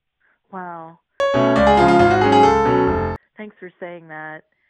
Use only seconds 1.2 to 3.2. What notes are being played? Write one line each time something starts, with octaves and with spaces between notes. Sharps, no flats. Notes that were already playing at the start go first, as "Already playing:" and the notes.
Already playing: C#5
B2 A3 C#4
C#2 D5
G#4
C#3 F3 G#3 F4
F4
G#1 F4
F#4
G#2 F#3 C#4 G#4
G#4
C#2 A4
B2 F#3 C#4
F1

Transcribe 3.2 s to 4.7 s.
Thanks for saying that.